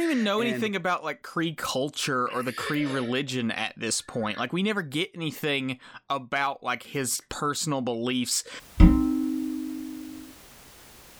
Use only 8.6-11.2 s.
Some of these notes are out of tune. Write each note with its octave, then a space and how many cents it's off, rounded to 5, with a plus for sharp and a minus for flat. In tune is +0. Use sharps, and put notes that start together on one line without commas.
C4 +0 D#4 +0